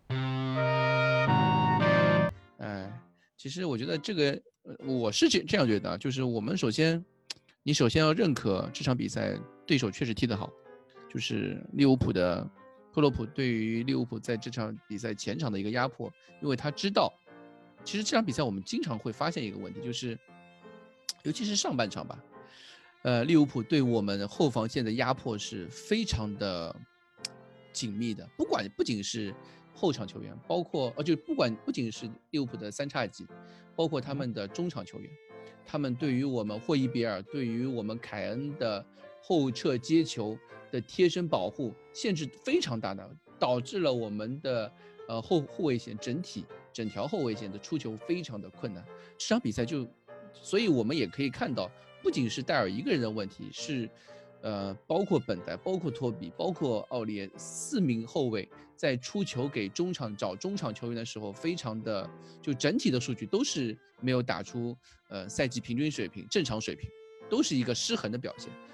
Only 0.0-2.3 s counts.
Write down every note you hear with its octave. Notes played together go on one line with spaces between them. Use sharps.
C3
A#4 D#5
G#2 B2 D#3 F#4 A#5
F3 D#4 C5 D5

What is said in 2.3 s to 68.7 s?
哎，其实我觉得这个，我是这这样觉得，就是我们首先，你首先要认可这场比赛对手确实踢得好，就是利物浦的克洛普对于利物浦在这场比赛前场的一个压迫，因为他知道。其实这场比赛我们经常会发现一个问题，就是，尤其是上半场吧，呃，利物浦对我们后防线的压迫是非常的紧密的。不管不仅是后场球员，包括呃，就不管不仅是利物浦的三叉戟，包括他们的中场球员，他们对于我们霍伊比尔，对于我们凯恩的后撤接球的贴身保护限制非常大的，导致了我们的呃后后卫线整体。整条后卫线的出球非常的困难，这场比赛就，所以我们也可以看到，不仅是戴尔一个人的问题，是，呃，包括本代、包括托比、包括奥利耶四名后卫在出球给中场找中场球员的时候，非常的就整体的数据都是没有打出呃赛季平均水平、正常水平，都是一个失衡的表现。